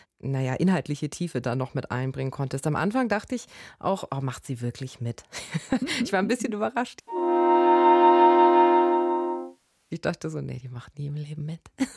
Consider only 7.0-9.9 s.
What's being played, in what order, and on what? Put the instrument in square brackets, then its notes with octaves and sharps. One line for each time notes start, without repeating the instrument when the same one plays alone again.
[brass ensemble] C4 D#4 F4 [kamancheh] A#5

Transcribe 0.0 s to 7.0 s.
naja, inhaltliche Tiefe da noch mit einbringen konntest. Am Anfang dachte ich auch, oh, macht sie wirklich mit? ich war ein bisschen überrascht.